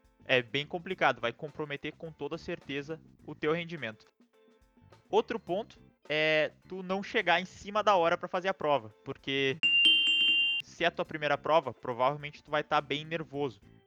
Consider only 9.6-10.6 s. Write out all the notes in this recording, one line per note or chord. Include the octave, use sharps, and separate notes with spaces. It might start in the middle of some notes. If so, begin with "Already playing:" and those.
F7
G7
F7
G7
F7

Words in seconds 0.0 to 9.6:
é bem complicado, vai comprometer com toda certeza o teu rendimento. Outro ponto é tu não chegar em cima da hora para fazer a prova, porque